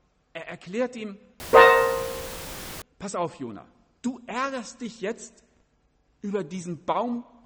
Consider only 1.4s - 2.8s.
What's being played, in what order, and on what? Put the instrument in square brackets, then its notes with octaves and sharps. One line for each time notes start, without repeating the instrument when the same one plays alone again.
[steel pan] A#4 C5 D#5 F#5 A5 A#5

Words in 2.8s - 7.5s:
pass auf, Jona, du ärgerst dich jetzt über diesen Baum,